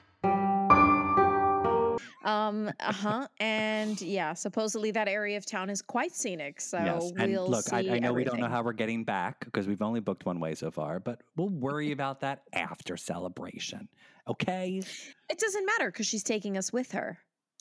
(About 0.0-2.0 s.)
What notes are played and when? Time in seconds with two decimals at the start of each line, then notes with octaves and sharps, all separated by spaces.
0.24 G3
0.70 D4 D6
1.17 G4
1.64 A#3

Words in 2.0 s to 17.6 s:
Um, uh-huh. And yeah, supposedly that area of town is quite scenic. So yes, and we'll look, I, I know we don't know how we're getting back because we've only booked one way so far, but we'll worry about that after celebration. Okay, It doesn't matter because she's taking us with her.